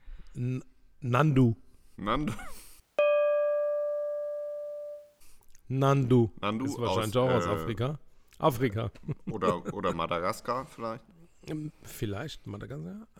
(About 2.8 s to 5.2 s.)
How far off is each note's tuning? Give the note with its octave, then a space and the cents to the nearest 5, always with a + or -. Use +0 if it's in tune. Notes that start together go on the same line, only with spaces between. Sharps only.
D5 +5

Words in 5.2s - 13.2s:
Nandu. Nandu ist wahrscheinlich aus, auch aus äh, Afrika. Afrika. Oder, oder Madagaskar vielleicht. Ähm, Vielleicht Madagaskar.